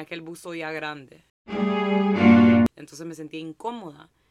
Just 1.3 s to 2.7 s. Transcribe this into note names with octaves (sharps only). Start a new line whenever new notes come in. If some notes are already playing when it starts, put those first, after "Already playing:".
G3 A3 G#4
G2 A#2 A#3 D4 F4 F#4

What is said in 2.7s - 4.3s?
Entonces me sentía incómoda.